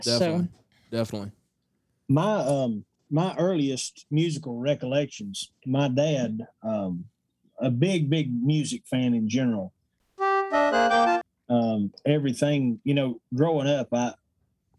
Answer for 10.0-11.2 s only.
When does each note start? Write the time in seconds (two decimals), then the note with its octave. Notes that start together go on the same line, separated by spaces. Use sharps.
10.20 G4
10.53 D4 D#5 E5
10.72 A#3 G#4 C5 F#6
10.90 A#3 G5 D6 G6
11.06 F4 A5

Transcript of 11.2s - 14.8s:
um everything you know growing up i